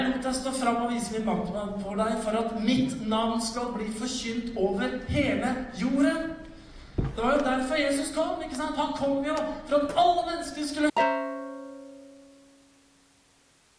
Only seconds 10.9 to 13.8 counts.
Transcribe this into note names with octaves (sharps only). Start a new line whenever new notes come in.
C#4 C5 E5 A#5